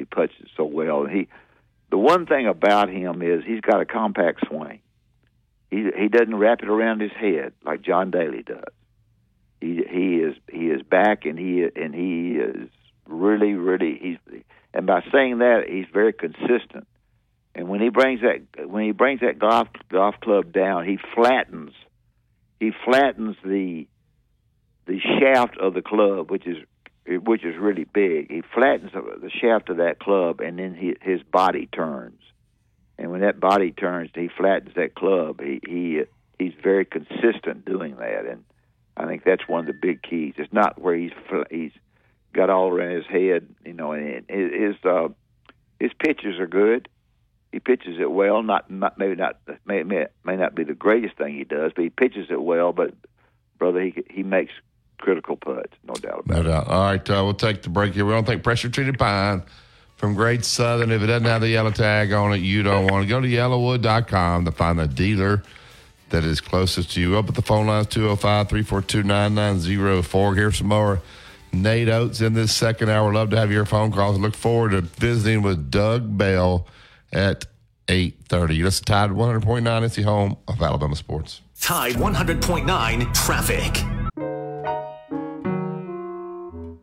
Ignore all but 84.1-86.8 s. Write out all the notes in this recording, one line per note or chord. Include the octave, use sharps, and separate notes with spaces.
D3 D#4 C5
D#5 F#5 A#5
D#3 C#4
D#3 F#3
F4
E2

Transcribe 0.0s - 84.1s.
he puts it so well. And he, the one thing about him is he's got a compact swing. He he doesn't wrap it around his head like John Daly does. He he is he is back and he and he is really really he's and by saying that he's very consistent. And when he brings that when he brings that golf golf club down, he flattens he flattens the the shaft of the club, which is which is really big. He flattens the shaft of that club, and then he, his body turns. And when that body turns, he flattens that club. He he he's very consistent doing that, and I think that's one of the big keys. It's not where he's he's got all around his head, you know. And his uh, his pitches are good. He pitches it well. Not, not maybe not may, may may not be the greatest thing he does, but he pitches it well. But brother, he he makes critical putts, no doubt about no doubt. All right, uh, we'll take the break here. We don't think pressure treated pine from Great Southern. If it doesn't have the yellow tag on it, you don't want to go to yellawood.com to find a dealer that is closest to you. Up at the phone lines 205 342 9904. Here's some more Nate Oats in this second hour. Love to have your phone calls. Look forward to visiting with Doug Bell at 8.30. That's Tide 100.9. It's the home of Alabama sports. Tide 100.9 traffic.